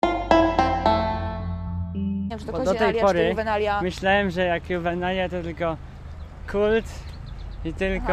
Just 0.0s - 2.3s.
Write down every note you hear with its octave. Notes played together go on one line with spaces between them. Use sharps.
G1 F4
F2 E4
F2 C4
F2 A3
F2
F2
F2
G3